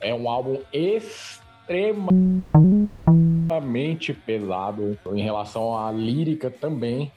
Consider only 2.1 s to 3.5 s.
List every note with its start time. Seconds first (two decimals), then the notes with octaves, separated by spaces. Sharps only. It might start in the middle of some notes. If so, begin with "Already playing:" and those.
Already playing: F#3
2.55 D#3
2.64 F#3
2.72 G#3
3.07 E3